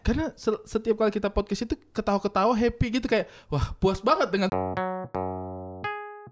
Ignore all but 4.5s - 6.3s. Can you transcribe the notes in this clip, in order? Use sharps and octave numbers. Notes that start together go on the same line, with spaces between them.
F#2
F#3
F#2
G#4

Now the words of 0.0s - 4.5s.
Karena se- setiap kali kita podcast itu ketawa-ketawa happy gitu kayak wah puas banget dengan